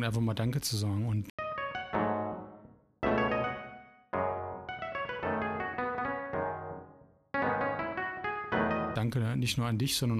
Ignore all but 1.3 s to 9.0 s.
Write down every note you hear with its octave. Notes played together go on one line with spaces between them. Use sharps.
D#5
C#5
F#5
G#2 F#3 A3
C#2 B2 A3 E5
C#5
D#5
F#5
F#2 C#3 G#3
F#5
E5
C#5
B4
F#2 D#3 A3 A4
G#4
F#4
B3
B3
C#4
F#2 D#3 G#3
C#4
G#2 D#3 G#3 B3
C#4
E4
F#4
G#4
E2 D#3 F#3 A3 B4
D#5